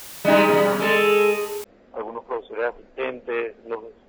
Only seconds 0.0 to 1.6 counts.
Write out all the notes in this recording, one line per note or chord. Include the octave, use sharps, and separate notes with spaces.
G3 G#3 D#4
B2 G3
G#3 A4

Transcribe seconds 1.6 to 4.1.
algunos profesores asistentes,